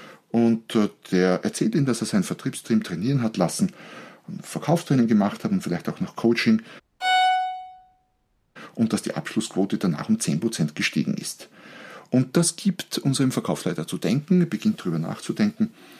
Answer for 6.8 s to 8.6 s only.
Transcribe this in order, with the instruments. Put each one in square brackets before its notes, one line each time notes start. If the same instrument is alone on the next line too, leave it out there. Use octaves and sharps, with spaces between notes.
[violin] F#5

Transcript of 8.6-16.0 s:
und dass die Abschlussquote danach um 10% gestiegen ist. Und das gibt unserem Verkaufsleiter zu denken, er beginnt darüber nachzudenken